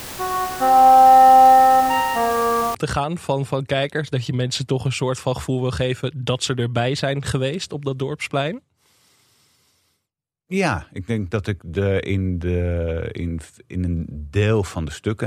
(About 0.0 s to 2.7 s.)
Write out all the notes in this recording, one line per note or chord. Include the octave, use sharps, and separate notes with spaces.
F#4
C4
A#5
A#3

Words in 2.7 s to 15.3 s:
te gaan van, van kijkers? Dat je mensen toch een soort van gevoel wil geven dat ze erbij zijn geweest op dat dorpsplein? Ja, ik denk dat ik de, in, de, in, in een deel van de stukken,